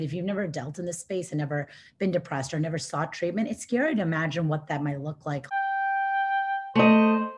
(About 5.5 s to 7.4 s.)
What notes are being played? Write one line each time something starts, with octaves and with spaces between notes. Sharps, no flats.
G5
A3 C5 D#5